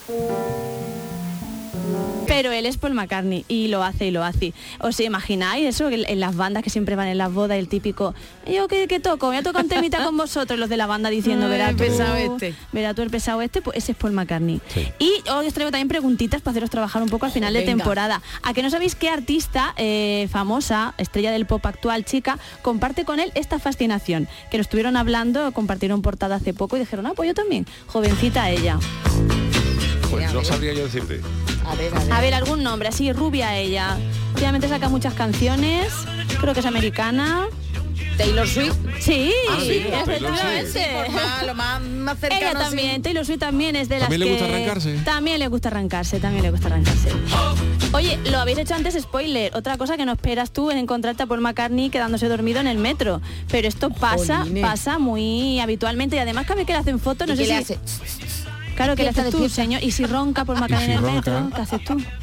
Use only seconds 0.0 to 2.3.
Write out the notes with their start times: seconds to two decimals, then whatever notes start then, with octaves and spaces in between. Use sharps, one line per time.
0.08 A#3
0.19 E3 A3
0.29 G3
0.49 C3
0.81 E3 A3
1.11 F3
1.42 A3 C#4
1.73 F3 F#3
1.83 G#3
1.93 G3
2.04 A3 C#4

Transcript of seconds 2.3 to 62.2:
Pero él es Paul McCartney y lo hace y lo hace. ¿Os imagináis eso? En las bandas que siempre van en las bodas, el típico, yo que, toco, voy a tocar un temita con vosotros, los de la banda diciendo, verá el tú, pesado este". verá tú el pesado este, pues ese es Paul McCartney. Sí. Y os traigo también preguntitas para haceros trabajar un poco al final de Venga. temporada. ¿A que no sabéis qué artista eh, famosa, estrella del pop actual, chica, comparte con él esta fascinación? Que lo estuvieron hablando, compartieron portada hace poco y dijeron, ah, pues yo también, jovencita ella. Pues no sabría yo decirte. A ver, a ver. A ver, algún nombre, así, rubia ella. Últimamente saca muchas canciones, creo que es americana. Taylor Swift. Sí, Ah, sí, efectivamente. Por más, lo más, más cercano. Ella también, Taylor Swift también es de las ¿También le que... gusta arrancarse? También le gusta arrancarse, también le gusta arrancarse. Oye, lo habéis hecho antes spoiler. Otra cosa que no esperas tú es encontrarte a Paul McCartney quedándose dormido en el metro. Pero esto pasa, Jolines. pasa muy habitualmente y además cada vez que le hacen fotos, no ¿Y sé qué si... le hace? Claro que le haces tú, señor. Y si ronca Paul McCartney si en el ronca? metro, ¿qué haces tú?